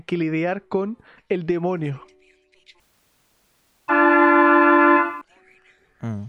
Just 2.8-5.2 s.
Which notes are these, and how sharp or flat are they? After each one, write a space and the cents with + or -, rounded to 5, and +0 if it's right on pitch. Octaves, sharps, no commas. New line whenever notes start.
D4 +0 F4 -35 A5 -35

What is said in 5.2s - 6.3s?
Mm.